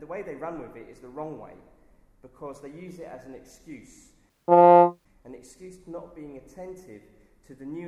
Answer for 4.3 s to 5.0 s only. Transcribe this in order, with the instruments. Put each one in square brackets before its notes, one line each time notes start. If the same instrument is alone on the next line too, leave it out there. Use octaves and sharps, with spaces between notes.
[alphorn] F3